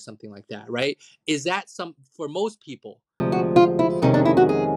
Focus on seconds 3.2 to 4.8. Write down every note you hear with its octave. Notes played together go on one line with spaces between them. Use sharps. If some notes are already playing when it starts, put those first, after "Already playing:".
Already playing: D2 C3 F3 G#3
F#4
F4
E4
F2 C3 D#3 G#3 C#4 D#4
D4
E4
F#4
G#4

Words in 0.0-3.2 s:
something like that right? Is that some for most people